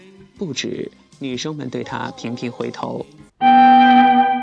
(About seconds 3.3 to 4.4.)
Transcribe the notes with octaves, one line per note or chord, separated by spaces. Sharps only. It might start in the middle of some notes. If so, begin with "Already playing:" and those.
B3 G5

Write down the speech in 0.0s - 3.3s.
不止女生们对他频频回头，